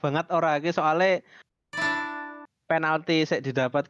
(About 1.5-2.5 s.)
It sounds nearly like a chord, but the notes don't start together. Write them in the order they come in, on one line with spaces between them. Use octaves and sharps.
D5 E4 D4